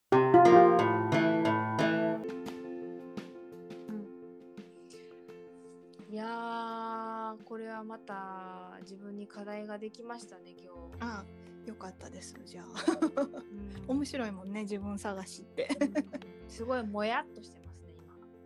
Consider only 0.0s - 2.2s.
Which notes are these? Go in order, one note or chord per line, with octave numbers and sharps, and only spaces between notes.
C3 G4
F4
F3 A#3
F4
G4
A2
E3 A3
A2
E3 A3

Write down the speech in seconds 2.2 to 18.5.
いやーこれはまた自分に課題ができましたね今日。あよかったですじゃあ。うん。面白いもんね自分探しって。うん。すごいもやっとしてますね今。